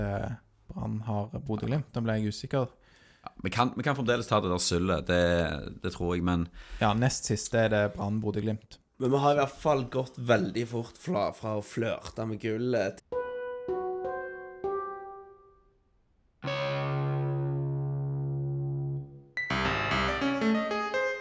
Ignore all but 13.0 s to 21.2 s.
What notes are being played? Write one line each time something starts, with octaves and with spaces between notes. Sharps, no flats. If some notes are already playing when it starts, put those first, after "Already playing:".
B4
F#4
C5
G4
C#2 C#5
B6
C2
G#1
C2
D5
C#4
A3
D#5
G#4
C5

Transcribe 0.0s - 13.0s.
eh, Brann har Bodø-Glimt. Da ble jeg usikker. Ja, vi, kan, vi kan fremdeles ta det der sølvet, det, det tror jeg, men Ja, nest siste er det Brann Bodø-Glimt. Men vi har i hvert fall gått veldig fort fra, fra å flørte med gullet